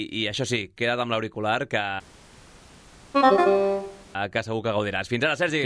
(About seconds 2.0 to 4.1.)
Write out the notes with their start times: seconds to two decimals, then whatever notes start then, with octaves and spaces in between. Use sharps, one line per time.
3.15 C#4
3.23 C4
3.30 G3
3.38 F4
3.46 G3